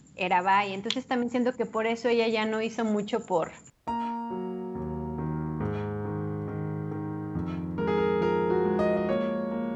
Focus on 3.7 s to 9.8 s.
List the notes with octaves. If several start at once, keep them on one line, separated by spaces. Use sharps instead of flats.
A#3 A#5
F#3
D#2
D#3
G#2
D#3
D#3
D#3
F2
G#3 A#4
G#4
A#4
F3 A#4
F#4
G#3
D#5
D#5
A#3 C#5
A#3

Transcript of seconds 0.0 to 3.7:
era bye. Entonces también siento que por eso ella ya no hizo mucho por,